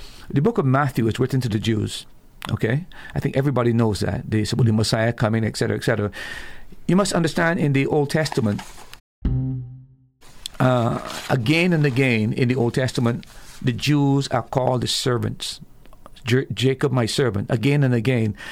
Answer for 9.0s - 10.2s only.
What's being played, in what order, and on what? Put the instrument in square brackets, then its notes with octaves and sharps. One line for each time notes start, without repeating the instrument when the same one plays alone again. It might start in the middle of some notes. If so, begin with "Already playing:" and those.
[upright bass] C3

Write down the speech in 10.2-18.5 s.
uh, again and again in the Old Testament, the Jews are called the servants. J- Jacob, my servant, again and again.